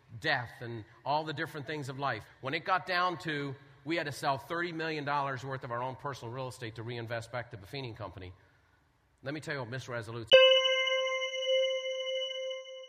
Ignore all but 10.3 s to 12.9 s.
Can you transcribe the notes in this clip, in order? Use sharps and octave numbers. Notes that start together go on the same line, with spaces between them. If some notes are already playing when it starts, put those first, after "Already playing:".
C5 F#7